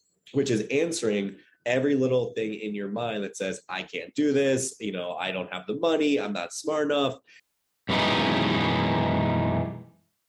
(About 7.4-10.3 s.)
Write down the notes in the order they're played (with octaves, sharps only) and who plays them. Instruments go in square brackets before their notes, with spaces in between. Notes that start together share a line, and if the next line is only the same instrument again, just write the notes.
[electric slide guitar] F#2 B2 E3 G3 G#3 D#4